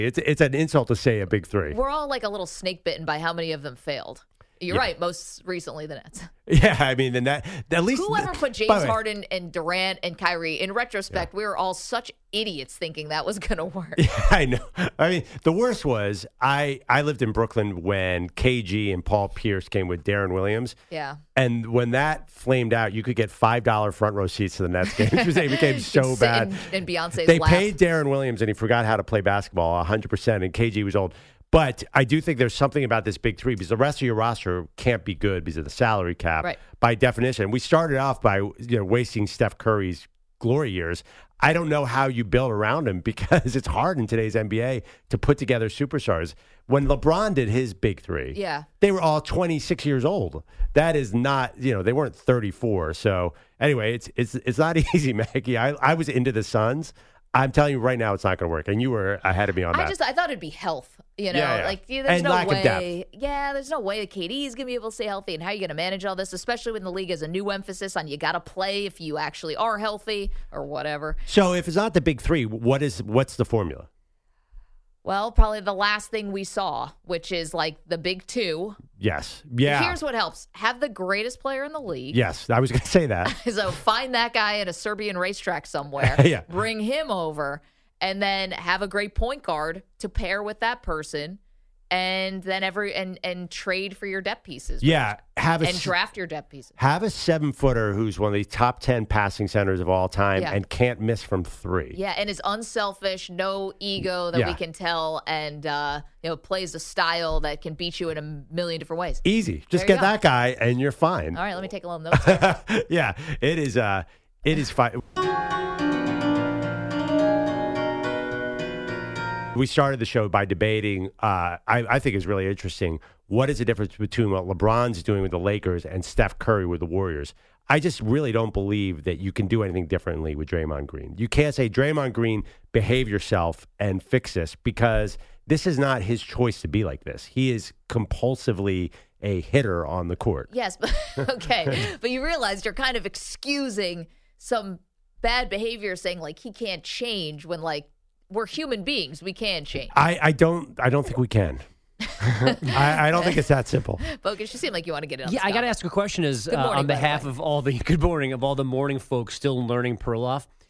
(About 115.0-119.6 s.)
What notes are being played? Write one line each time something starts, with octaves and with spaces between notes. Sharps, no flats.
F#4
F3 G#4
F3 F#4
F3 D4
B3
A#2 B3
D4
A#2
F3
A#2 D4
D#4
D4
F3 G#4
B2 G#4
B2 A#4
B2 B4
B2
F3 B4
A#2 A#4
F3 A#4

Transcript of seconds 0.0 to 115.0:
It's, it's an insult to say a big three. We're all like a little snake bitten by how many of them failed. You're right. Most recently, the Nets. Yeah, I mean, the net, at least. Whoever put James the Harden and Durant and Kyrie, in retrospect, we were all such idiots thinking that was going to work. Yeah, I know. I mean, the worst was I I lived in Brooklyn when KG and Paul Pierce came with Deron Williams. Yeah. And when that flamed out, you could get five dollar front row seats to the Nets game because they became so bad. in- in Beyonce's they lap. paid Deron Williams and he forgot how to play basketball 100 percent, and KG was old. But I do think there's something about this big three because the rest of your roster can't be good because of the salary cap Right. by definition. We started off by you know wasting Steph Curry's glory years. I don't know how you build around him because it's hard in today's NBA to put together superstars. When LeBron did his big three, Yeah. they were all 26 years old. That is not, you know, they weren't 34. So anyway, it's it's it's not easy, Maggie. I, I was into the Suns. I'm telling you right now, it's not going to work. And you were ahead of me on that. I just I thought it'd be health. You know, Yeah, yeah. like yeah, there's And no way. Yeah, there's no way that KD is gonna be able to stay healthy. And how are you gonna manage all this, especially when the league has a new emphasis on you got to play if you actually are healthy or whatever. so if it's not the big three, what is what's the formula? Well, probably the last thing we saw, which is like the big two. Yes, yeah, Here's what helps: have the greatest player in the league. yes. I was going to say that. So find that guy at a Serbian racetrack somewhere. Yeah. Bring him over, and then have a great point guard to pair with that person, and then every and and trade for your depth pieces. Yeah, have a and draft your depth pieces. have a seven footer who's one of the top ten passing centers of all time Yeah. and can't miss from three. Yeah, and is unselfish, no ego that we can tell, and uh, you know plays a style that can beat you in a million different ways. Easy. Just There get that guy and you're fine. All right, let me take a little note. here. yeah, it is. Uh, it is fine.